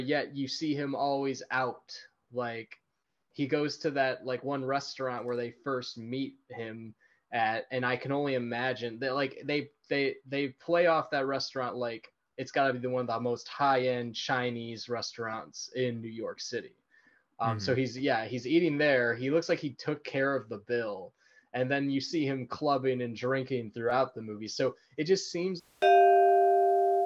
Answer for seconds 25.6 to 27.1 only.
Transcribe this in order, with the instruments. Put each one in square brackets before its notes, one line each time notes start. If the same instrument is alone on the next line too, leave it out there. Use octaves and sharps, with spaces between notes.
[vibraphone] G4 D#5 F5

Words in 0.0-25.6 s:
yet you see him always out. Like he goes to that like one restaurant where they first meet him at and I can only imagine that like they they they play off that restaurant like it's got to be the one of the most high-end Chinese restaurants in New York City. Um so he's yeah, he's eating there. He looks like he took care of the bill. And then you see him clubbing and drinking throughout the movie. So it just seems